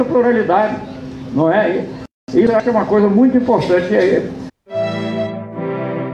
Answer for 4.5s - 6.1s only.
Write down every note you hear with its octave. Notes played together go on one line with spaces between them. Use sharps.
A2 E3 G3 E5
C3 E3 G3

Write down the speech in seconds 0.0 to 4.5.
à pluralidade. Não é? Isso é uma coisa muito importante. E,